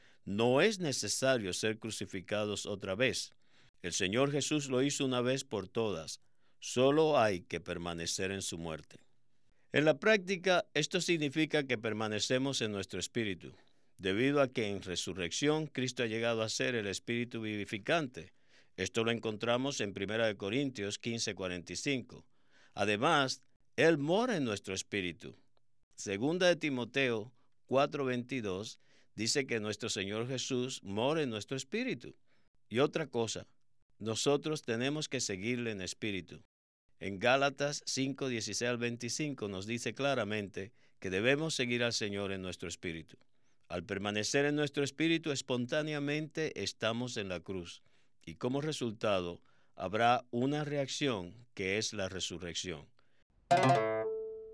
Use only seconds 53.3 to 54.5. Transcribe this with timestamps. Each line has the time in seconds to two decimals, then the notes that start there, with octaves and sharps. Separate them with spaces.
53.51 F3
53.57 F#3
53.63 C3
53.69 F3
53.75 A2